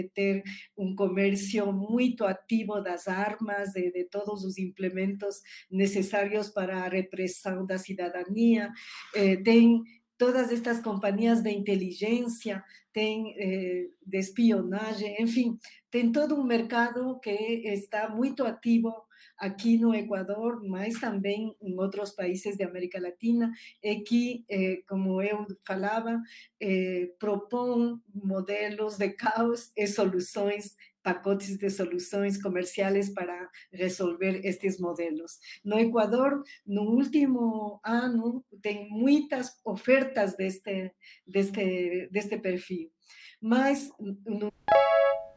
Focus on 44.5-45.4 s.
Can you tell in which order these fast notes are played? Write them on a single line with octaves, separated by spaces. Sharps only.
G#5 E5 C#5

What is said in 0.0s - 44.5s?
ter un comercio muy activo das armas, de, de todos los implementos necesarios para a repressão da cidadania. tem todas estas companhias de inteligência, tem eh, de espionagem, enfim, tem todo um mercado que está muito ativo aqui no Equador, mas também em outros países de América Latina, e que, eh, como eu falava, eh, propõe modelos de caos e soluções pacotes de soluções comerciais para resolver estes modelos. No Equador, no último ano, tem muitas ofertas deste, deste, deste perfil. Mas, no